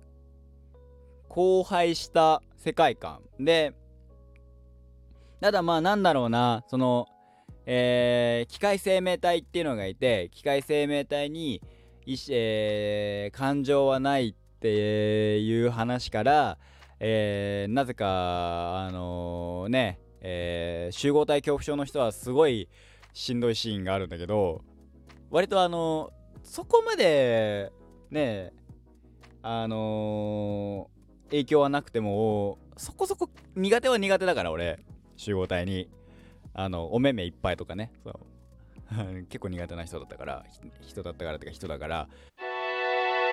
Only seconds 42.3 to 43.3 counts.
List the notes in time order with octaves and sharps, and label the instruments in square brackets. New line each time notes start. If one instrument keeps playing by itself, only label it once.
[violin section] F#4 B4 E5 A5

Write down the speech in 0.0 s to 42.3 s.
荒廃した世界観。でただまあなんだろうな、その、えー、機械生命体っていうのがいて、機械生命体に、えー、感情はないっていう話から、えー、なぜか、あのー、ね、えー、集合体恐怖症の人はすごいしんどいシーンがあるんだけど、割とあのそこまで、ね、あの影響はなくても、そこそこ苦手は苦手だから俺。集合体に。あのお目目いっぱいとかね。そう。結構苦手な人だったから。人だったからとか人だから。